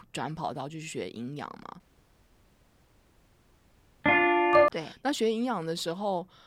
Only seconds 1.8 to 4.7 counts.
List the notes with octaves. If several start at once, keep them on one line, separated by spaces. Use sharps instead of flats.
D4 F4
D5 D6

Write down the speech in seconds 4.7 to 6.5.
对。那学营养的时候，